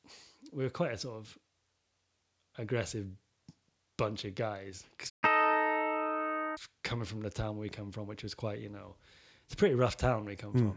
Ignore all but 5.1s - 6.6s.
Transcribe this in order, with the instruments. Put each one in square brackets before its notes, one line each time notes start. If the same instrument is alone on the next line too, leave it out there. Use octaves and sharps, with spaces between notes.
[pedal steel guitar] D#4 A4 D#5